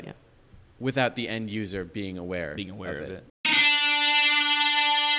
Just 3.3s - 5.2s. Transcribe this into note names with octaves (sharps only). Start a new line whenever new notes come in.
D#4
D4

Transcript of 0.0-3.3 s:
yeah. without the end user being aware Being aware of it.